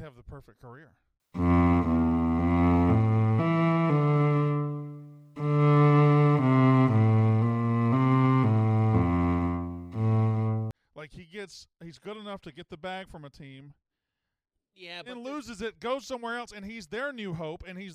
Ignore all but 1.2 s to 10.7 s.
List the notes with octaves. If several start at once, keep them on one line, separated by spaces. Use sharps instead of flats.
F2
E2
F2
A2
E3
D3
D3
C3
A2
A#2
C3
A2
F2
A2